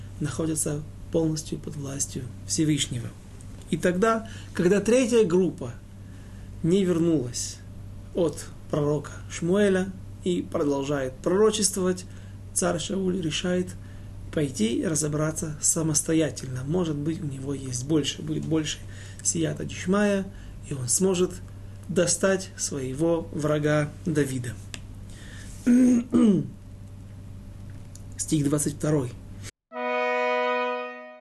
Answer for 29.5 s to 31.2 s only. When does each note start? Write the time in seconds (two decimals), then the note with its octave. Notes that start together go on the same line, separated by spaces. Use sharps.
29.74 B3 D#5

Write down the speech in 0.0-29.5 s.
находятся полностью под властью Всевышнего. И тогда, когда третья группа не вернулась от пророка Шмуэля и продолжает пророчествовать, царь Шауль решает пойти разобраться самостоятельно. Может быть, у него есть больше, будет больше сията дишмая, и он сможет достать своего врага Давида. Стих 22.